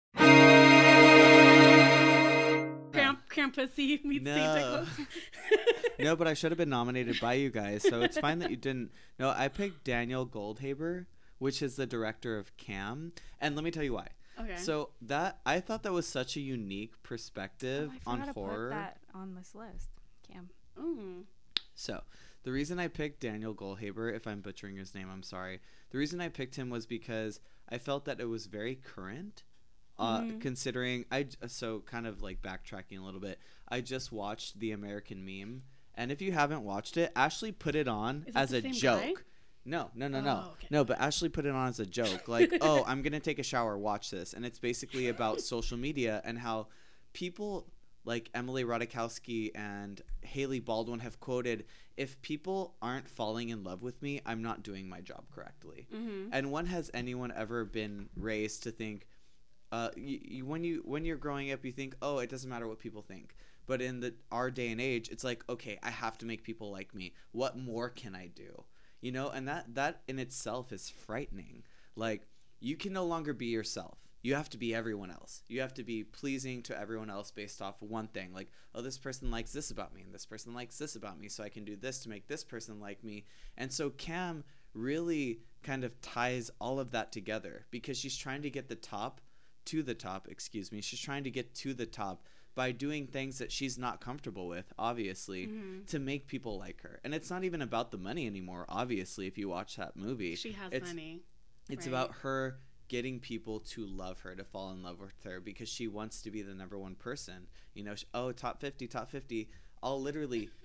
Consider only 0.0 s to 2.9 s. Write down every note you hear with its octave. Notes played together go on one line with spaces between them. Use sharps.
C#3 D#4 A#4 E5 D#6 C7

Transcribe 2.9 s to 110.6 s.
Cramp Crampussy meets Santa Claus? No, but I should have been nominated by you guys, so it's fine that you didn't. No, I picked Daniel Goldhaber, which is the director of Cam, and let me tell you why. okay. So that I thought that was such a unique Oh, perspective I on forgot to horror. put that on this list. Cam. Mm. So, the reason I picked Daniel Goldhaber, if I'm butchering his name, I'm sorry. The reason I picked him was because I felt that it was very current. Uh, Mhm. Considering I so kind of like backtracking a little bit, I just watched the American Meme, and if you haven't watched it, Ashley put it on Is as a joke. guy? No, no, no, no, Oh, okay. no. But Ashley put it on as a joke, like, "Oh, I'm gonna take a shower, watch this," and it's basically about social media and how people like Emily Ratajkowski and Hailey Baldwin have quoted, "If people aren't falling in love with me, I'm not doing my job correctly." hmm And when has anyone ever been raised to think, uh, you, you, when you when you're growing up, you think, "Oh, it doesn't matter what people think." But in the our day and age, it's like, okay, I have to make people like me. What more can I do? You know, and that that in itself is frightening. Like you can no longer be yourself. you have to be everyone else. You have to be pleasing to everyone else based off one thing. Like, oh, this person likes this about me, and this person likes this about me, so I can do this to make this person like me. And so Cam really kind of ties all of that together because she's trying to get the top to the top, excuse me. She's trying to get to the top by doing things that she's not comfortable with, obviously, Mm-hmm. to make people like her. And it's not even about the money anymore, obviously, if you watch that movie. She has it's, money. It's right? about her getting people to love her, to fall in love with her because she wants to be the number one person. You know, sh- oh, top 50, top 50. I'll literally,